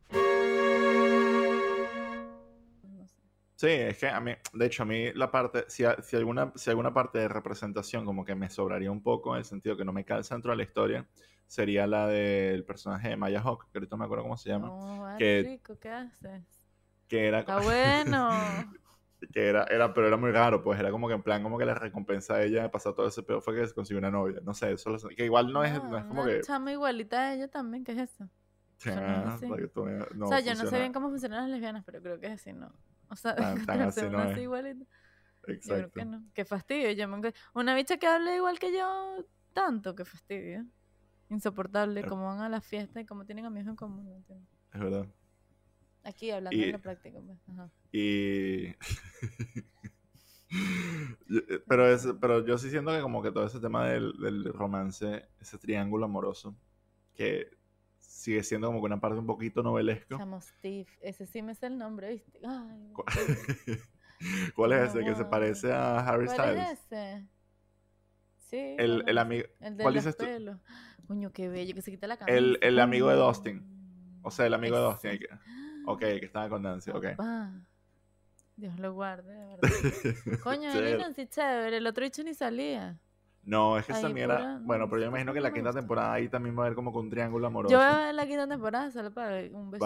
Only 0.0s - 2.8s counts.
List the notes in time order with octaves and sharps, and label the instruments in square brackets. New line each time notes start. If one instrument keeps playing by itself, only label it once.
[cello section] A#3 C#5 [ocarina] G4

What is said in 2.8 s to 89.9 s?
No sé. Sí, es que a mí, de hecho, a mí la parte, si, si, alguna, si alguna parte de representación como que me sobraría un poco, en el sentido que no me calza dentro de la historia, sería la del personaje de Maya Hawk, que ahorita no me acuerdo cómo se llama. Oh, que, rico, ¿qué haces? Que era Está bueno. Que era, era, pero era muy raro, pues era como que en plan, como que la recompensa a ella de pasar todo ese pedo fue que se consiguió una novia. No sé, eso que igual no, es, no es como una que. chama igualita a ella también, ¿qué es eso? Ah, no, es no o sea, yo no sé bien cómo funcionan las lesbianas, pero creo que es así, ¿no? O sea, tan, tan así no es. igualita. Exacto. Yo creo que no. Qué fastidio. Yo me... Una bicha que habla igual que yo, tanto, qué fastidio. Insoportable, como van a la fiesta y como tienen amigos en común. Es verdad. Aquí hablando Y- de la práctica. pues, Ajá. Y. Pero, es, pero yo sí siento que, como que todo ese tema del, del romance, ese triángulo amoroso, que sigue siendo como que una parte un poquito novelesco. Chamo Steve. Ese sí me sé el nombre, ¿viste? Ay, ¿Cuál es ese? Que se parece a Harry ¿Cuál Styles. es ese? Sí. El, ¿cuál el es? amigo. El de ¿Cuál dices tú? Coño, qué bello, que se quita la camisa. El, el amigo de. Dustin. O sea, el amigo de Dustin. Ok, que estaba con Nancy, ok. Papá. Dios lo guarde, de verdad. Coño, Sí. y Nancy chévere. El otro dicho ni salía. No, es que pura- era. Bueno, pero yo no, imagino no que la quinta temporada ahí también va a haber como que un triángulo amoroso. Yo veo la quinta temporada solo para ver un besito.